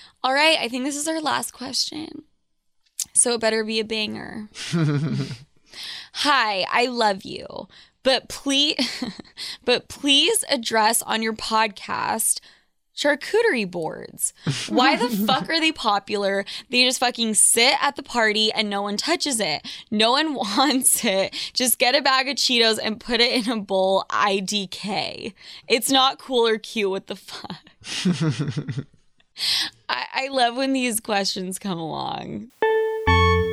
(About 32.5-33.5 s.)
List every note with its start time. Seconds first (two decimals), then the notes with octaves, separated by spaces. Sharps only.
32.62 A4
33.07 F2 A4 C#6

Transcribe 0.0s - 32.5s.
All right, I think this is our last question. So it better be a banger. Hi, I love you. But please but please address on your podcast charcuterie boards. Why the fuck are they popular? They just fucking sit at the party and no one touches it. No one wants it. Just get a bag of Cheetos and put it in a bowl IDK. It's not cool or cute. What the fuck? I, I love when these questions come along.